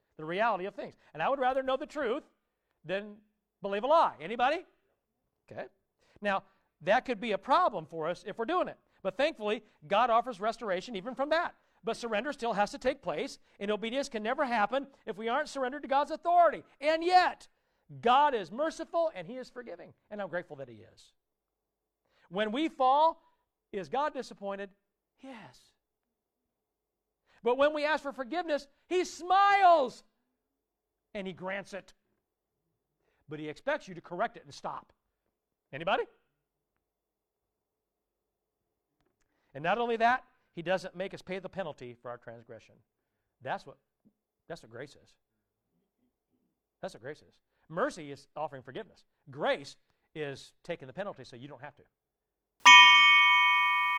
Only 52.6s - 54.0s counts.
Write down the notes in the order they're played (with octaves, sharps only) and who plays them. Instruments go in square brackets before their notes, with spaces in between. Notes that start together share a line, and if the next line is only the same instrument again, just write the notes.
[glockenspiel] B5 D6 A#6 C#7 D#7 G7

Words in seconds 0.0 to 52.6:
the reality of things. And I would rather know the truth than believe a lie. Anybody? Okay? Now, that could be a problem for us if we're doing it. But thankfully, God offers restoration even from that. But surrender still has to take place, and obedience can never happen if we aren't surrendered to God's authority. And yet, God is merciful and He is forgiving, and I'm grateful that He is. When we fall, is God disappointed? Yes. But when we ask for forgiveness, He smiles and He grants it. But He expects you to correct it and stop. Anybody? And not only that, He doesn't make us pay the penalty for our transgression. That's what, that's what grace is. That's what grace is. Mercy is offering forgiveness. Grace is taking the penalty so you don't have to.